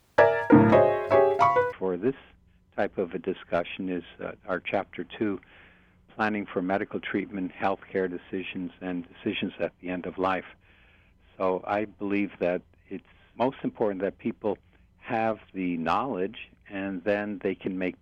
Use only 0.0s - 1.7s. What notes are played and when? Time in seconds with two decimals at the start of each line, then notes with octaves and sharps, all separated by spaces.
0.18 A#4 D5 E5 G#5 A#5 G#6
0.50 B1 A2 A#4
0.72 F#4 G#4 C5 C#5 D#5 E5
1.11 G4 G#4 C#5 E5
1.39 F5 B5 C#6
1.56 B4